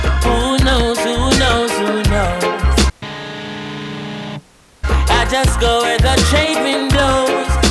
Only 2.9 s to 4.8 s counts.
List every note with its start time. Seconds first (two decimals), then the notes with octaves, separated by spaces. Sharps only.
3.03 D3 G#3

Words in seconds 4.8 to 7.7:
I just go where the trade wind blows,